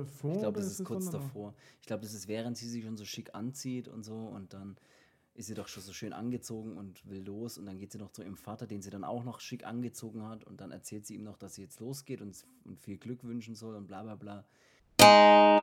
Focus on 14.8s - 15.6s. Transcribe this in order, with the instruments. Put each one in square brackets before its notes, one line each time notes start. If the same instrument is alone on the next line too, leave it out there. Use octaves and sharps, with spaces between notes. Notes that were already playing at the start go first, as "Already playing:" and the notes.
[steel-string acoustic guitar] G#3 D#4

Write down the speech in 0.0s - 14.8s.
Ich glaube, glaub, das ist kurz davor. Ich glaube, das ist während sie sich schon so schick anzieht und so und dann ist sie doch schon so schön angezogen und will los und dann geht sie noch zu ihrem Vater, den sie dann auch noch schick angezogen hat und dann erzählt sie ihm noch, dass sie jetzt losgeht und, und viel Glück wünschen soll und bla bla bla